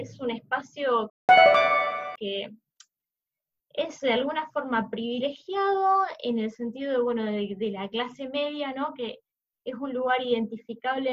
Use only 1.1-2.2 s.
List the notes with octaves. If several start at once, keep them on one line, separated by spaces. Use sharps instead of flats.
F#5
E5
D5
D6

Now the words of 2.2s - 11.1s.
que es de alguna forma privilegiado en el sentido de, bueno, de, la clase media, ¿no? Que es un lugar identificable